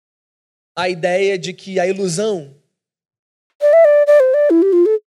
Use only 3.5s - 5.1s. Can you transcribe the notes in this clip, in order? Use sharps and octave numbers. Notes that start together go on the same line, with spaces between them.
D5
E5
D5
D5
C5
D5
E4
G4
F4
A4